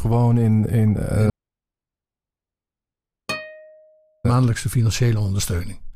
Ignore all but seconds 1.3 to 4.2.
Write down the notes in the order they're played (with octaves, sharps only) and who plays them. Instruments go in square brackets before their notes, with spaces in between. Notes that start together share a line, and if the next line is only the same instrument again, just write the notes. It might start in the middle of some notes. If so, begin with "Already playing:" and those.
[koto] D#5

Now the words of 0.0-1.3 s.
gewoon in... in eh, de